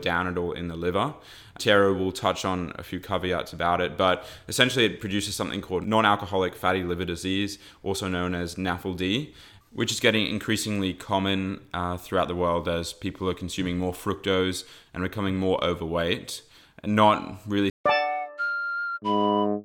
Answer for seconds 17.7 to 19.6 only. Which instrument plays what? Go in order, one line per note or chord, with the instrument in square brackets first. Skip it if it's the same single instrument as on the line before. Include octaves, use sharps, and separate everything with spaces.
[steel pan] D5 A5 [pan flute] F#5
[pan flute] F6
[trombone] G#2 [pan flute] B5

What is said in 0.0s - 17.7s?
down at all in the liver. Tyarra will touch on a few caveats about it, but essentially it produces something called non-alcoholic fatty liver disease, also known as NAFLD which is getting increasingly common uh, throughout the world as people are consuming more fructose and becoming more overweight. And not really